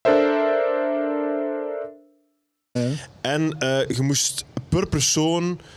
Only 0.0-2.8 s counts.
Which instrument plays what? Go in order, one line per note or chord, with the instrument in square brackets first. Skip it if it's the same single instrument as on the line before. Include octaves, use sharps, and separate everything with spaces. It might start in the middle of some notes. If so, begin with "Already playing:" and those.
[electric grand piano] D4 A4 A#4 C5 E5